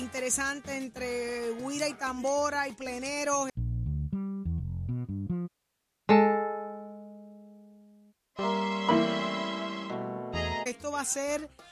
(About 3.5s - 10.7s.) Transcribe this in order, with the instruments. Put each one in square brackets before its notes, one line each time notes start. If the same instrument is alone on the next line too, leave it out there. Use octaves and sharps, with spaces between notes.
[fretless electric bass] A#1
D2
G3
E2
F1
B2
G2
F3
[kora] G#3 A4
[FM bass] G3 [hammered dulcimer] A#3 D5 [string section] C#4 E5 C6
[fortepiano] E3 A#3 B5 [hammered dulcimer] A3 C4
[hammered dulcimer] B2 A3
[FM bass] E2 [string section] G#4 D#5 A#5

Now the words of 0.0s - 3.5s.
Interesante entre Guira y Tambora y Pleneros.